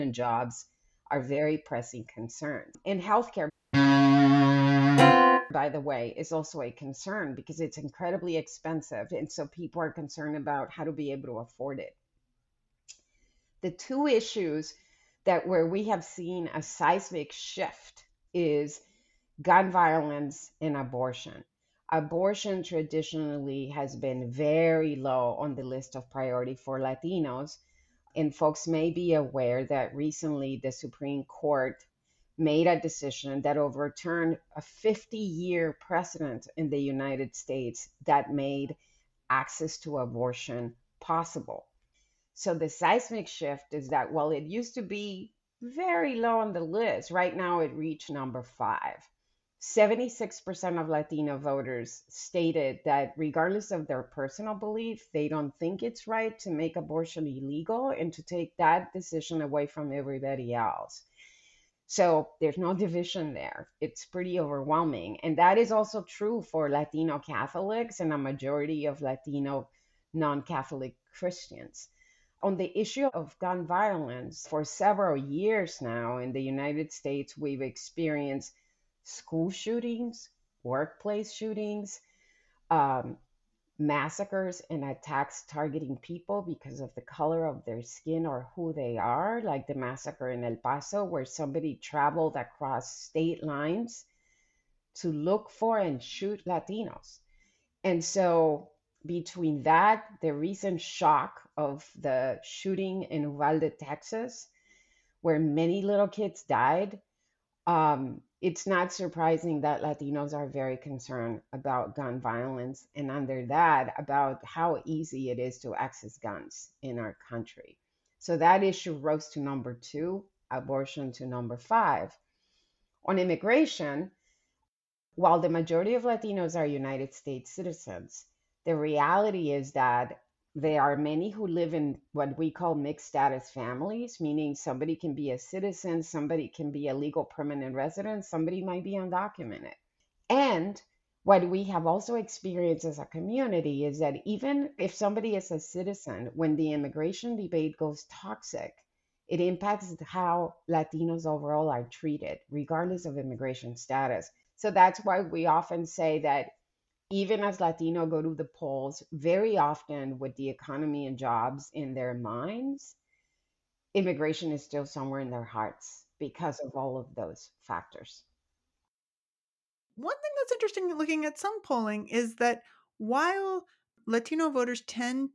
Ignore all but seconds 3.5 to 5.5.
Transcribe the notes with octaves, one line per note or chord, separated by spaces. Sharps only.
C#3
B3 C4 F4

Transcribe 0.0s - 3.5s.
and jobs are very pressing concerns. And healthcare,